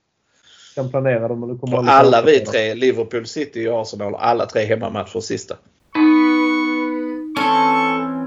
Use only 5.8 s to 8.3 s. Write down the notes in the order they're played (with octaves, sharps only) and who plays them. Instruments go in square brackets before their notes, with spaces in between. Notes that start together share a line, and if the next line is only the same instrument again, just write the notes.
[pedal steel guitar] B3 B4 [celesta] D#4 [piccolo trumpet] C#6
[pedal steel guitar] E3 C4 C#4 [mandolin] A4 [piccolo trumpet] C#6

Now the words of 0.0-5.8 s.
Det kan planera dem du kommer Och alla vi tre, Liverpool, City och Arsenal, alla tre hemmamatcher sista.